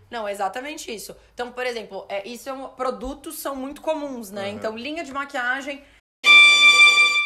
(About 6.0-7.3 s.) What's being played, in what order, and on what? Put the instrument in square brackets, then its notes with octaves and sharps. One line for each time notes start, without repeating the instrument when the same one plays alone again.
[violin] D6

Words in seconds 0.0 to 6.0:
Não, exatamente isso. Então, por exemplo, é, isso é um, produtos são muito comuns, né? Uhum. Então, linha de maquiagem